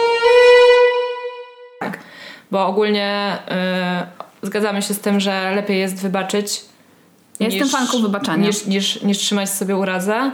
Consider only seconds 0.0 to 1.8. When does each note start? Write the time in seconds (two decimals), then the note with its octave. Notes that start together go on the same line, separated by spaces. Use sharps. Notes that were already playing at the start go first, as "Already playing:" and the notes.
Already playing: A#4
0.25 B4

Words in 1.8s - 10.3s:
Tak. Bo ogólnie yy, zgadzamy się z tym, że lepiej jest wybaczyć ja niż, jestem fanką wybaczania. Niż, niż, niż trzymać sobie urazę.